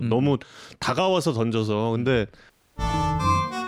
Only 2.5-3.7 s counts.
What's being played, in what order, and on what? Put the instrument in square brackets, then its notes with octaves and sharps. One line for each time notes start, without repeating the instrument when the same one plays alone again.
[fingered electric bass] A1 [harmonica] D4 A4
[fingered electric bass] F1 D#2 D#3
[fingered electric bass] F#2 D#3 [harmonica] C5 D6
[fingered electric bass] A#3
[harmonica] F#4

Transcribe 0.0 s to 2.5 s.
음. 너무 다가와서 던져서. 근데